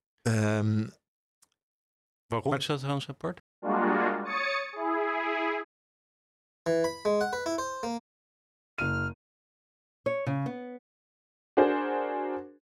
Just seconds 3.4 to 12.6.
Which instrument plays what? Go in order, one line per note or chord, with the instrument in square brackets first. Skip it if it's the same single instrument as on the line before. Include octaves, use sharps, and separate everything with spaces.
[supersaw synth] G3 G#3 A#3 D4 F4 F#4
C#5 D#6 A6 C#7
E4 G#4
[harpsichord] E3
B5
G#3
F#5
B4
E4
C5
A#3
[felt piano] F#1 D#7 [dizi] F6
[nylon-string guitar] C#5
C#3
B3
[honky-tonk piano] D4 F#4 G#4 A#4 C5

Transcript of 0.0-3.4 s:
Ehm, Waarom Maar- is dat trouwens apart?